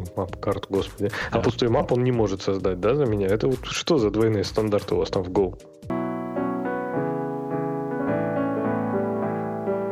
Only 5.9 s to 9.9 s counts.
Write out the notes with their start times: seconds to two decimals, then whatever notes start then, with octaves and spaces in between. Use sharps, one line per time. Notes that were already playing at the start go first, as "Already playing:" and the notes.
Already playing: B2 F#3 E4
6.36 B2 F#3 C#4
6.65 B3
6.93 C#3 E3
7.51 C#3 E3
7.91 B3
8.00 C#4
8.07 A2 E3 D4
8.36 C#4
8.56 A3
8.64 A2 E3 B3
8.93 G3
9.22 A2 E3
9.67 G3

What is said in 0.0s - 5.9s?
мапу, карту, господи, а да. а пустую мапу он не может создать, да, за меня? Это вот что за двойные стандарты у вас там в Go?